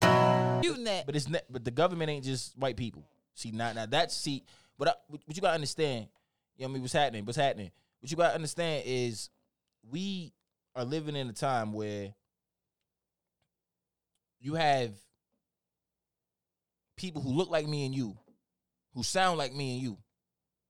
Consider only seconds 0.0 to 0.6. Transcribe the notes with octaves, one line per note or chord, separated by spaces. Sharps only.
B2 F#3 E4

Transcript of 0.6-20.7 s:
The, that. But it's not. But the government ain't just white people. See, now, now that's see. But I, what you gotta understand, you know, what I mean, what's happening? What's happening? What you gotta understand is we are living in a time where you have people who look like me and you, who sound like me and you,